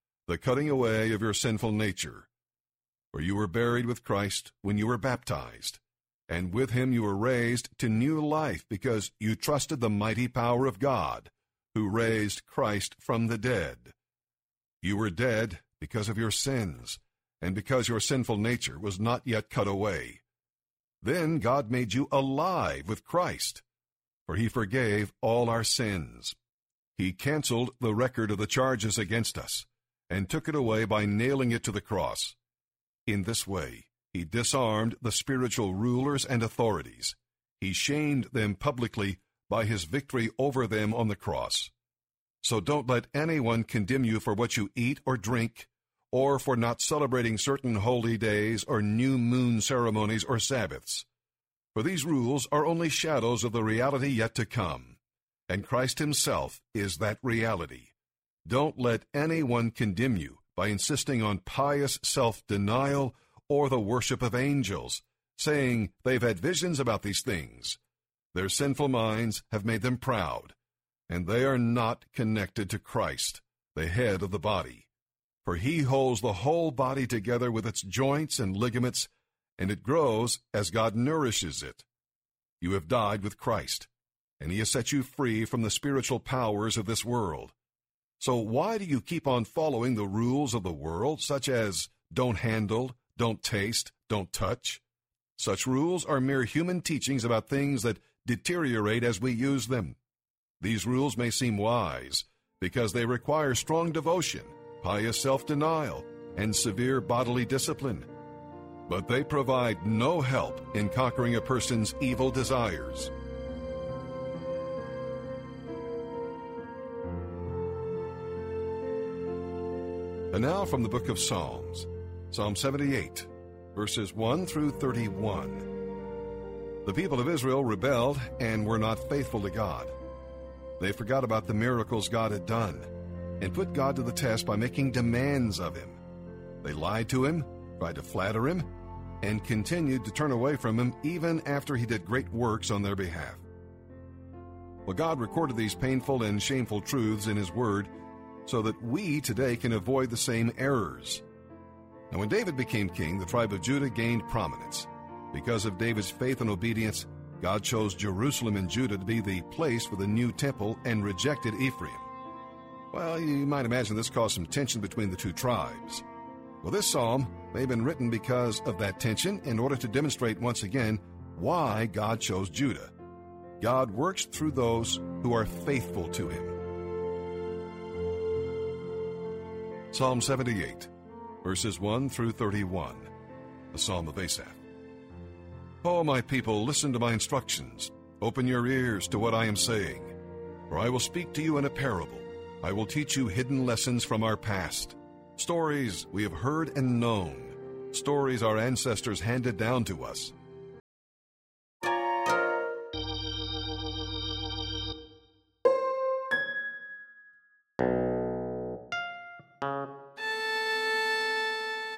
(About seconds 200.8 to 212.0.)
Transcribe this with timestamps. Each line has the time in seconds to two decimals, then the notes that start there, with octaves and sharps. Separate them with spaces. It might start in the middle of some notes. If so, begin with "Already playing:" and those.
201.83 F4 C#5 D5 G#5 A#5
202.26 A#4 C5 D#5
202.93 A#1 G2 D#4 A#4 G5
205.65 C5
206.31 G#6
207.79 B1
208.92 F5
209.62 C#3
210.21 A4 A5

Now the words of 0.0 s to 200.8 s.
the cutting away of your sinful nature. For you were buried with Christ when you were baptized, and with him you were raised to new life because you trusted the mighty power of God, who raised Christ from the dead. You were dead because of your sins, and because your sinful nature was not yet cut away. Then God made you alive with Christ, for he forgave all our sins. He canceled the record of the charges against us, and took it away by nailing it to the cross. In this way, he disarmed the spiritual rulers and authorities. He shamed them publicly by his victory over them on the cross. So don't let anyone condemn you for what you eat or drink, or for not celebrating certain holy days or new moon ceremonies or Sabbaths. For these rules are only shadows of the reality yet to come, and Christ himself is that reality. Don't let anyone condemn you by insisting on pious self-denial or the worship of angels, saying they've had visions about these things. Their sinful minds have made them proud, and they are not connected to Christ, the head of the body. For he holds the whole body together with its joints and ligaments, and it grows as God nourishes it. You have died with Christ, and he has set you free from the spiritual powers of this world. So why do you keep on following the rules of the world, such as don't handle, don't taste, don't touch? Such rules are mere human teachings about things that deteriorate as we use them. These rules may seem wise because they require strong devotion, pious self-denial, and severe bodily discipline. But they provide no help in conquering a person's evil desires. And now from the book of Psalms, Psalm 78, verses 1 through 31. The people of Israel rebelled and were not faithful to God. They forgot about the miracles God had done and put God to the test by making demands of him. They lied to him, tried to flatter him, and continued to turn away from him even after he did great works on their behalf. Well, God recorded these painful and shameful truths in his word so that we today can avoid the same errors. Now, when David became king, the tribe of Judah gained prominence. Because of David's faith and obedience, God chose Jerusalem and Judah to be the place for the new temple and rejected Ephraim. Well, you might imagine this caused some tension between the two tribes. Well, this psalm may have been written because of that tension in order to demonstrate once again why God chose Judah. God works through those who are faithful to him. Psalm 78, verses 1 through 31, the Psalm of Asaph. O my people, listen to my instructions. Open your ears to what I am saying. For I will speak to you in a parable. I will teach you hidden lessons from our past. Stories we have heard and known. Stories our ancestors handed down to us.